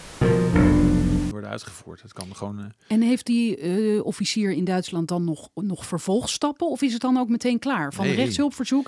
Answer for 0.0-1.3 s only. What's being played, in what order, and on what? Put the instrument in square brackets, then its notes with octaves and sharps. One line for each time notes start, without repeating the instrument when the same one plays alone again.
[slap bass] B2 E3 F3 [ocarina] A#4
[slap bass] F1 B1 F2 [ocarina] D4